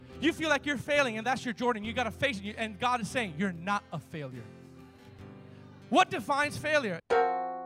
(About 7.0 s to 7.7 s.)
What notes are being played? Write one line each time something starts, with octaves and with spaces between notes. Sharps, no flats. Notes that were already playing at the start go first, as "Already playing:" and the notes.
F3 C4 F#4 A#4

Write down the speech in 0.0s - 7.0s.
You feel like you're failing, and that's your Jordan. You got to face it. And God is saying, You're not a failure. What defines failure?